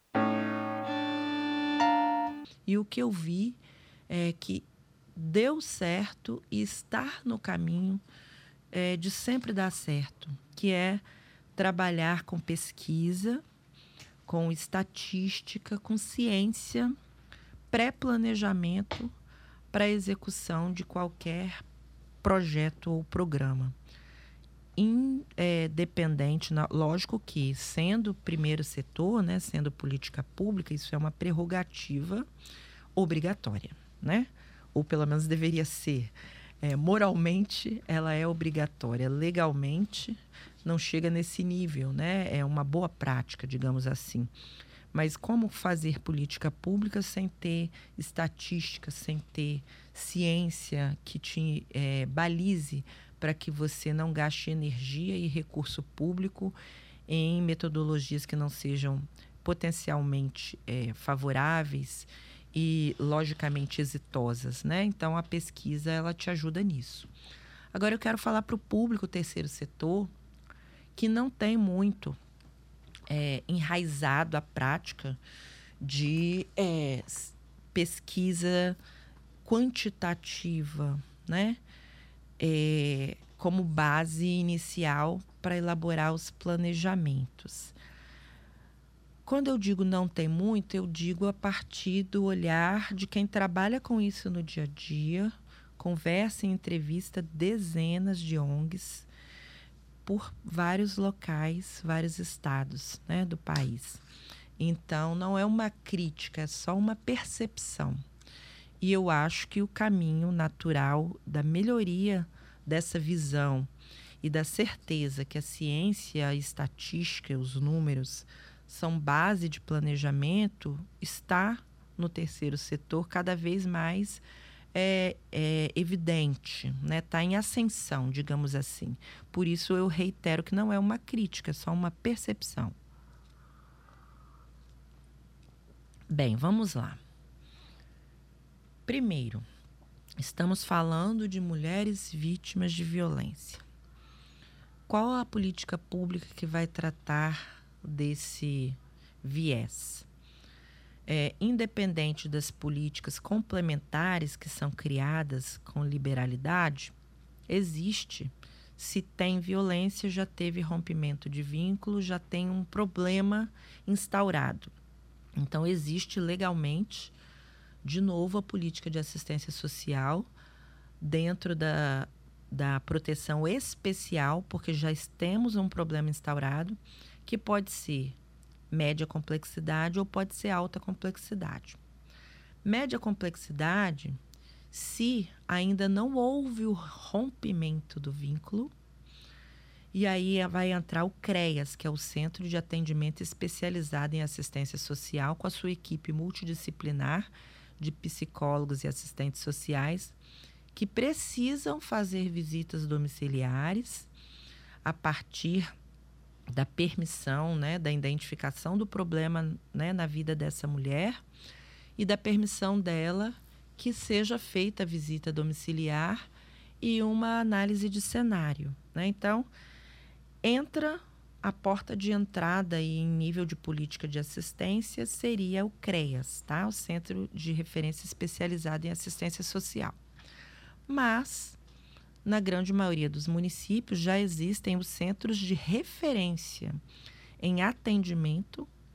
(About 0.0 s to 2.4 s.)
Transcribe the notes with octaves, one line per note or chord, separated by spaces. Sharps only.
A2 C#4 D#4
D4
F5 A#5